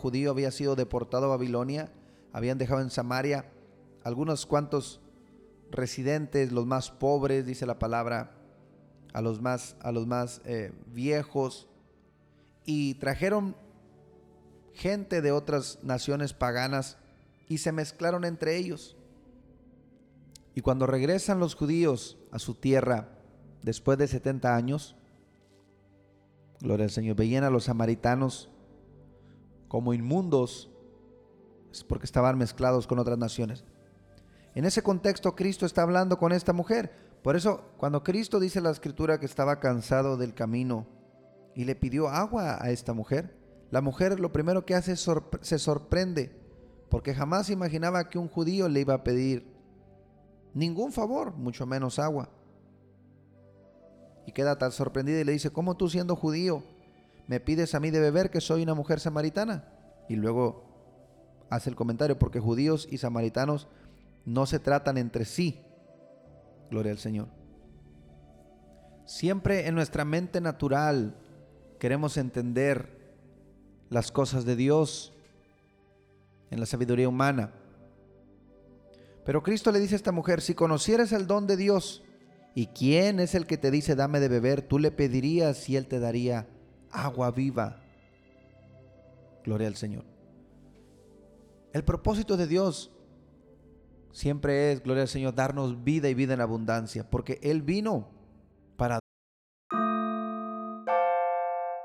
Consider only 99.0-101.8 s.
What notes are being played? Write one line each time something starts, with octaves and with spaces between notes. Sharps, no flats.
A3 F4 D#6
C5 F5 F#5 A5 D6